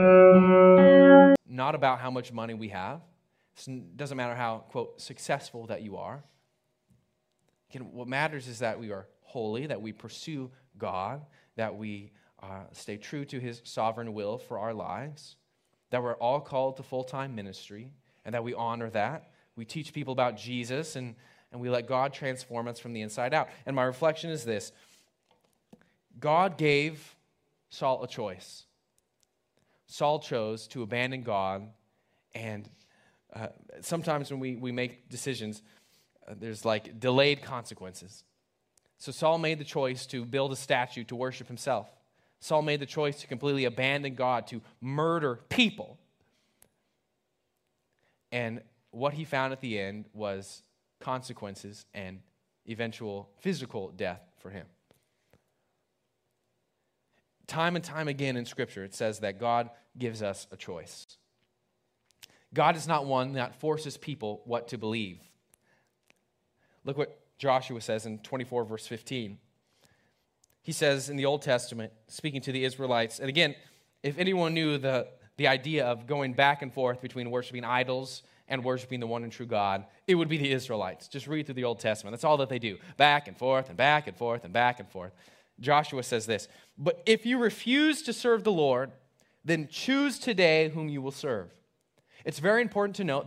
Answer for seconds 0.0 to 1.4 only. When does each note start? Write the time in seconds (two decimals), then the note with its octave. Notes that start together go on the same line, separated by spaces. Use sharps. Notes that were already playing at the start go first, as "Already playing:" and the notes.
Already playing: F#3
0.35 F#3
0.78 C#4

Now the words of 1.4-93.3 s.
not about how much money we have, it doesn't matter how, quote, successful that you are. Again, what matters is that we are holy, that we pursue God, that we uh, stay true to his sovereign will for our lives, that we're all called to full time ministry, and that we honor that. We teach people about Jesus, and, and we let God transform us from the inside out. And my reflection is this God gave Saul a choice. Saul chose to abandon God, and uh, sometimes when we, we make decisions, uh, there's like delayed consequences. So Saul made the choice to build a statue to worship himself. Saul made the choice to completely abandon God, to murder people. And what he found at the end was consequences and eventual physical death for him. Time and time again in Scripture, it says that God gives us a choice. God is not one that forces people what to believe. Look what Joshua says in 24, verse 15 he says in the Old Testament, speaking to the Israelites, and again, if anyone knew the, the idea of going back and forth between worshiping idols and worshiping the one and true God, it would be the Israelites. Just read through the Old Testament. That's all that they do back and forth and back and forth and back and forth. Joshua says this But if you refuse to serve the Lord, then choose today whom you will serve. It's very important to note